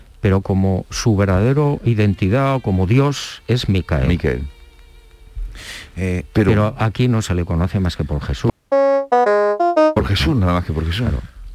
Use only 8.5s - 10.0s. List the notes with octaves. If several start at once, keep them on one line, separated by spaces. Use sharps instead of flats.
C#4
B3
G#3
F4
D#4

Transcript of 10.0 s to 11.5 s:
Por Jesús, nada más que por Jesús.